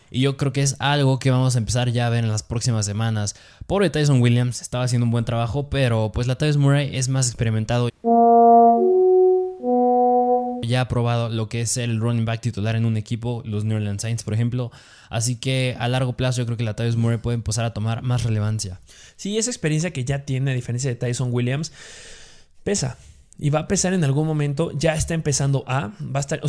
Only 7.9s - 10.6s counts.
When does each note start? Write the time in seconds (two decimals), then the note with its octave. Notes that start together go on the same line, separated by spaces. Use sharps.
8.05 A#3
8.78 F#4
9.62 B3